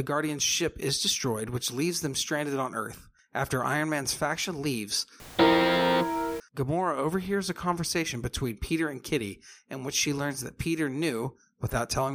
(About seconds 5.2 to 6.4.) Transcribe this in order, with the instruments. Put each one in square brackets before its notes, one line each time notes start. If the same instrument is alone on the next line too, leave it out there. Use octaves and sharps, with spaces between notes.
[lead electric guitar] F3 C4 [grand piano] E4 A#4